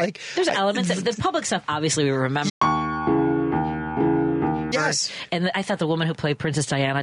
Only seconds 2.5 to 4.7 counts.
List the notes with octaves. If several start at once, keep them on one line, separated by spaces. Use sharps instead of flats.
D#2 C#6
C#3 E3
D#2
C#3 E3
D#2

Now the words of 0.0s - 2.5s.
like there's I- elements. that- the public stuff, obviously, we remember.